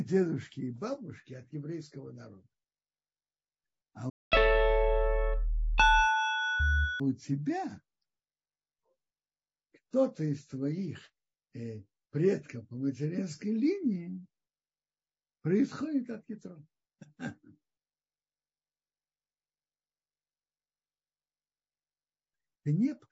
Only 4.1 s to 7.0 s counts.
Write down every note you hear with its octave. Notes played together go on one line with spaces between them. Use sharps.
D#1 A4 C#5 E5
A5 F#6
D2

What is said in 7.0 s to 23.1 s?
у тебя кто-то из твоих э, предков по материнской линии происходит от Ятро. Не